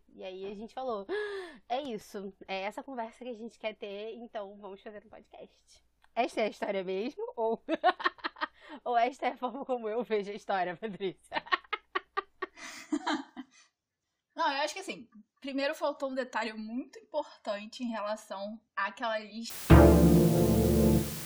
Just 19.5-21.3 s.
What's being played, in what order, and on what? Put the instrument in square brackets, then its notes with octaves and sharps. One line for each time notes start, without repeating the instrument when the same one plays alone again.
[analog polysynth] D2 A#2 D3 E3 F3